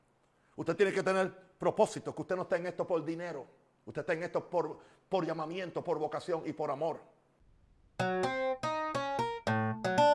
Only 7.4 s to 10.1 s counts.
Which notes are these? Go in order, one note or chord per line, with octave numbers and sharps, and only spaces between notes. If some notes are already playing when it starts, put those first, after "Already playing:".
F#3
C4
D#4
C#4
A#4
A2
F#3
D4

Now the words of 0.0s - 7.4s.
Usted tiene que tener propósito, que usted no está en esto por dinero. Usted está en esto por, por llamamiento, por vocación y por amor.